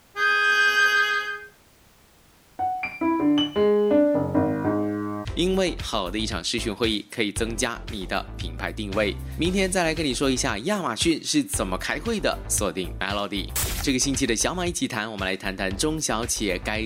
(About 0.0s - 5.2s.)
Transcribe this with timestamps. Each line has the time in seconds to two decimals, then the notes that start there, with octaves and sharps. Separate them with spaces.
0.16 G#4 G6
2.59 F#5
2.83 D7
3.01 E4
3.20 D3
3.38 F#7
3.56 G#3
3.91 D4
4.14 F#1
4.34 G#1
4.64 G#2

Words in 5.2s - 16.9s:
因为好的一场视讯会议可以增加你的品牌定位。明天再来跟你说一下亚马逊是怎么开会的。锁定 Melody，这个星期的小马一起谈，我们来谈谈中小企业该。